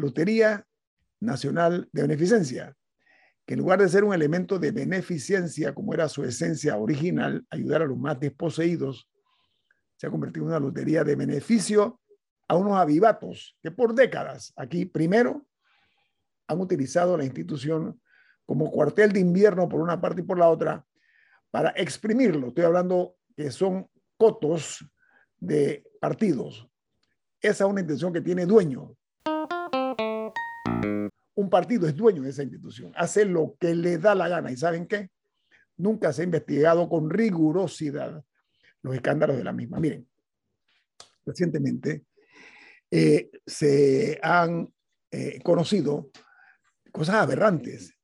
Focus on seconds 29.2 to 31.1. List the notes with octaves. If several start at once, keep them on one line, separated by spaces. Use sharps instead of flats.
D#4
F4
C4
A3
A#5
A#1
G#2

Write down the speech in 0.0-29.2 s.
Lotería Nacional de Beneficencia, que en lugar de ser un elemento de beneficencia, como era su esencia original, ayudar a los más desposeídos, se ha convertido en una lotería de beneficio a unos avivatos que por décadas aquí, primero, han utilizado la institución como cuartel de invierno por una parte y por la otra para exprimirlo. Estoy hablando que son cotos de partidos. Esa es una institución que tiene dueño.